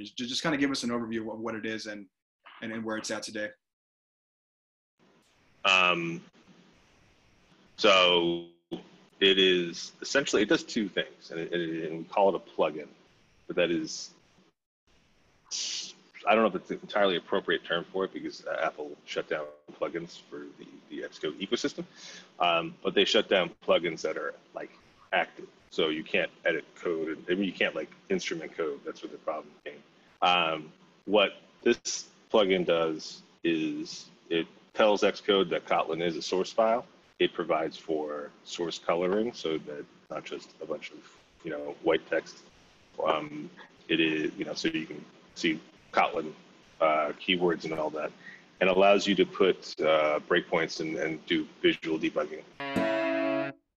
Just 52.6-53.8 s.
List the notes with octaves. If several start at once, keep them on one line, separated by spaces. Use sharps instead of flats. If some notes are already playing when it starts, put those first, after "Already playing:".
Already playing: C#3
C#4 E4